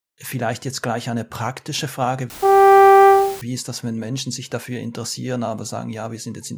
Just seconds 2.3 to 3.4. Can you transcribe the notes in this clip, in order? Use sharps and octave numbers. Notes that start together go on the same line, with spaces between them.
G4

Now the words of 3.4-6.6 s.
Wie ist das, wenn Menschen sich dafür interessieren, aber sagen, ja, wir sind jetzt in